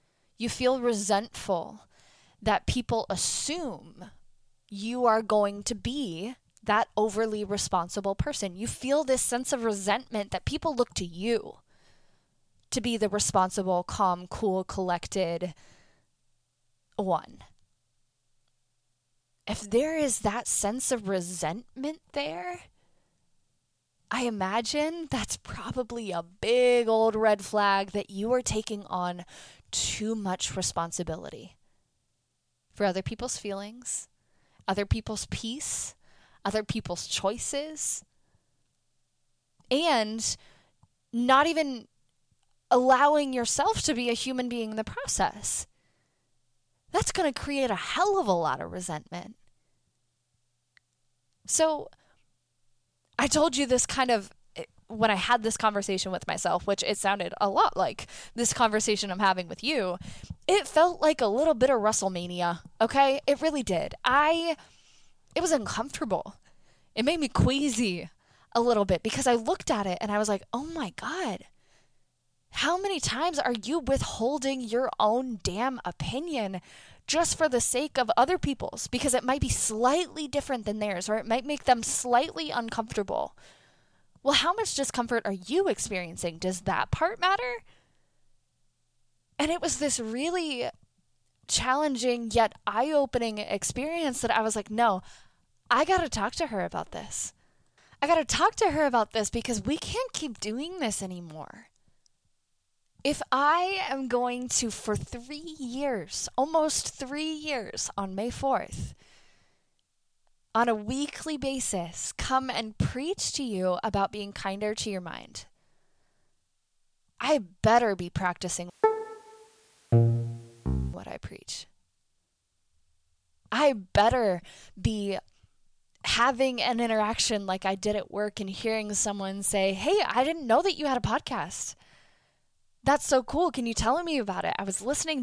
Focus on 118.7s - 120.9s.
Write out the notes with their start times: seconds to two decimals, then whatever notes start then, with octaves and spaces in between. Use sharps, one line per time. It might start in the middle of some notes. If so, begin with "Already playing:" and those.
118.84 A4
119.92 A#2
120.66 C2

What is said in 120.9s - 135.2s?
what I preach. I better be having an interaction like I did at work and hearing someone say, Hey, I didn't know that you had a podcast. That's so cool. Can you tell me about it? I was listening